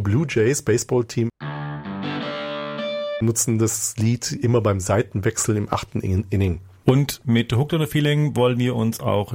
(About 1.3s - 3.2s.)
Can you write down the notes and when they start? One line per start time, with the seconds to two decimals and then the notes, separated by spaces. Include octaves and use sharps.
1.42 D2
1.85 G2
2.03 D3 B3
2.21 A3 D5
2.78 D5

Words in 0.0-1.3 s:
Blue Jays Baseballteam